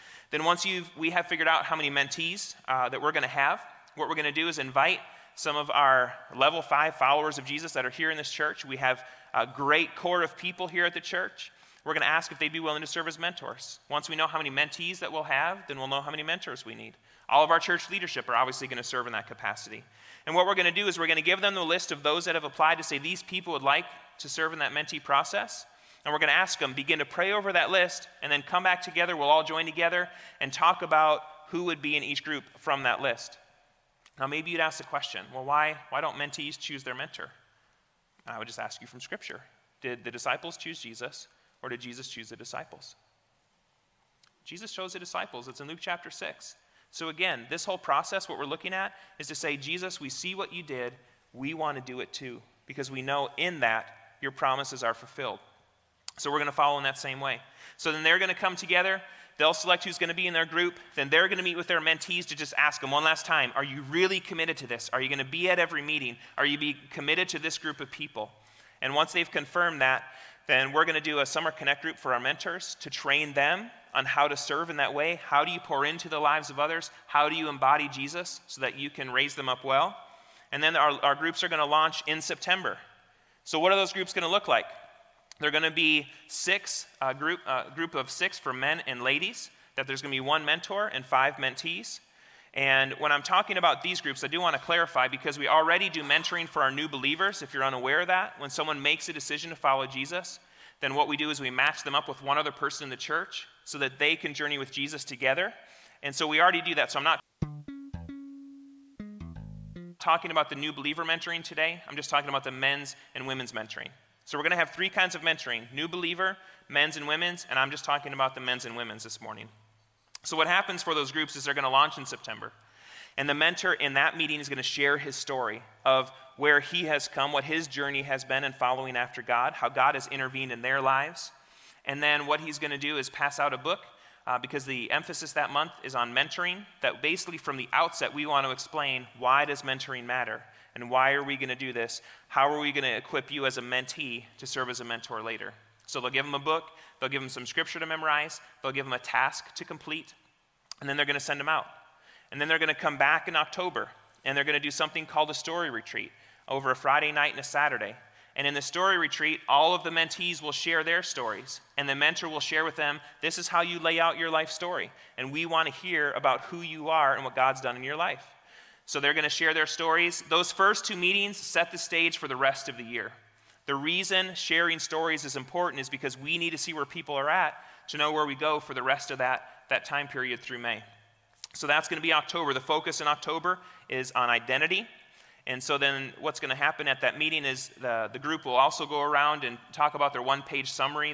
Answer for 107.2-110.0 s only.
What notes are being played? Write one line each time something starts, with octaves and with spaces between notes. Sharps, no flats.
D3
C#4
E2
C#4
G#3
E2
G#1
F3